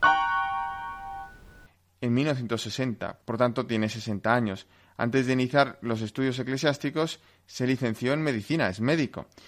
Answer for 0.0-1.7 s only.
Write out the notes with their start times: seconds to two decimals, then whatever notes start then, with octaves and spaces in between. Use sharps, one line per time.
0.03 G5 A#5 C#6 F#6